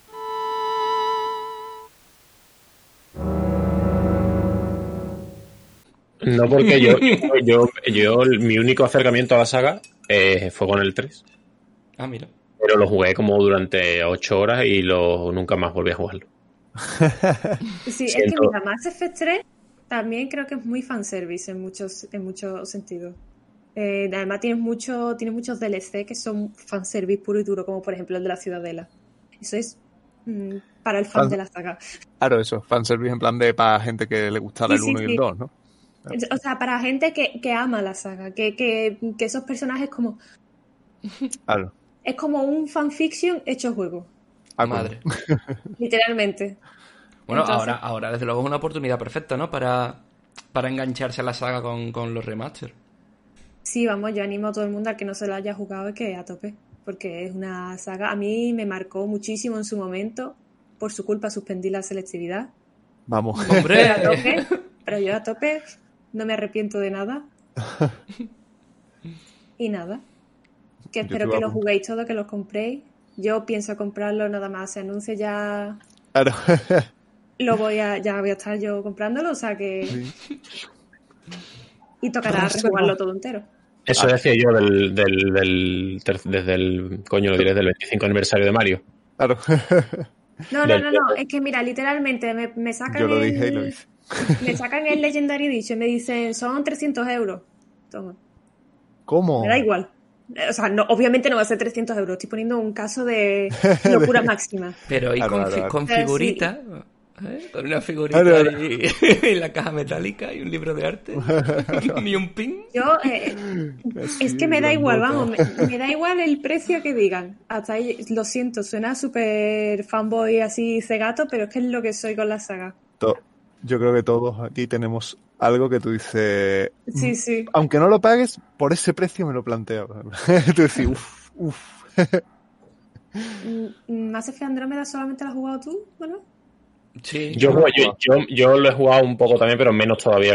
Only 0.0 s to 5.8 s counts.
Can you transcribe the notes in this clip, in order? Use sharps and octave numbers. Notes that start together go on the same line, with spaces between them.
A4 B5
A1 D#2 G#2 E3 F#3 G3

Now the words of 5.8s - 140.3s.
No, porque yo, yo, yo, mi único acercamiento a la saga eh, fue con el 3. Ah, mira. Pero lo jugué como durante 8 horas y lo, nunca más volví a jugarlo. Sí, es que mira, Mass Effect 3 también creo que es muy fanservice en muchos, en muchos sentidos. Eh, además tienes mucho, tiene muchos DLC que son fanservice puro y duro, como por ejemplo el de la Ciudadela. Eso es para el fan Fan- de la saga. Claro, eso. Fanservice en plan de para gente que le gustara Sí, el sí, 1 y el 2, ¿no? O sea, para gente que, que ama la saga, que, que, que esos personajes como Claro. es como un fanfiction hecho juego, Ah, Madre. literalmente. Bueno, Entonces- ahora, ahora desde luego es una oportunidad perfecta, ¿no? Para, para engancharse a la saga con, con los remaster. Sí, vamos, yo animo a todo el mundo al que no se lo haya jugado que a tope, porque es una saga, a mí me marcó muchísimo en su momento, por su culpa suspendí la selectividad. Vamos. Hombre, a tope, pero yo a tope no me arrepiento de nada. y nada. Que espero que lo juguéis todo, que lo compréis. Yo pienso comprarlo nada más, se anuncie ya Claro. lo voy a, ya voy a estar yo comprándolo, o sea que. Y tocará rejugarlo todo entero. Eso decía yo del, del, del ter- desde el, coño, lo diré, del 25 aniversario de Mario. Claro. No, no, no, no, es que mira, literalmente me, me sacan Yo lo el, dije lo hice. me sacan el Legendary Edition y me dicen, son 300 euros. Toma, ¿Cómo? me da igual. O sea, no, obviamente no va a ser 300 euros, estoy poniendo un caso de locura máxima. Pero y con, claro, fi- claro. con Pero figurita, ¿eh? con una figurita Claro, y, y la caja metálica y un libro de arte, ni un pin. Yo, eh, es que me da igual, vamos, me, me da igual el precio que digan. Hasta ahí, lo siento, suena súper fanboy así cegato, pero es que es lo que soy con la saga. To- Yo creo que todos aquí tenemos algo que tú dices. Sí, sí. Aunque no lo pagues, por ese precio me lo planteo. tú decís, uff, uff. Mm, ¿Mass Effect Andrómeda solamente la has jugado tú? Bueno, Sí, Yo, juego- yo, yo, yo lo he jugado un poco también, pero menos todavía